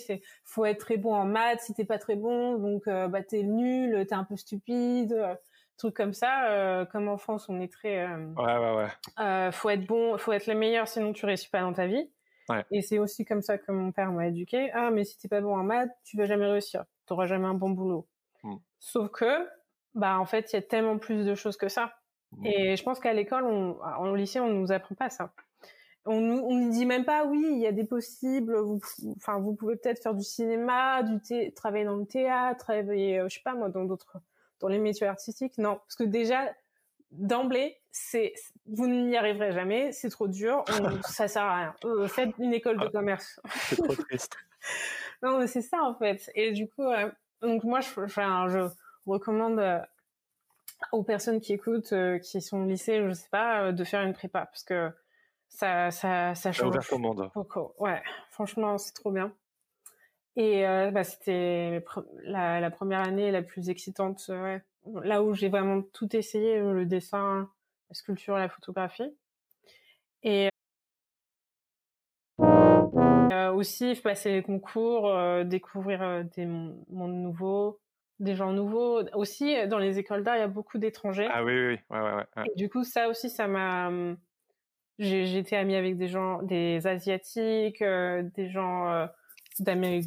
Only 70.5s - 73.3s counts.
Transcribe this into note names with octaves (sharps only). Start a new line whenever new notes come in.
A#1 G2 A#2 D#4
E2 C3 B3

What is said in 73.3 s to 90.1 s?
euh, aussi passer les concours, euh, découvrir des mondes nouveaux, des gens nouveaux. Aussi, dans les écoles d'art, il y a beaucoup d'étrangers. Ah oui, oui, ouais, ouais, ouais. Et du coup, ça aussi, ça m'a... J'ai été amie avec des gens, des Asiatiques, des gens d'Amérique